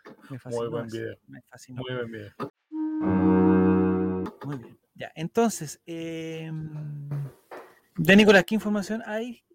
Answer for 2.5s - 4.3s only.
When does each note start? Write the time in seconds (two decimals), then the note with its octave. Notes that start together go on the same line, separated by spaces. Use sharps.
2.72 D#4
3.01 F#2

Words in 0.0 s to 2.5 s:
Me fascinó. Muy buen video. Me fascinó. Muy buen video.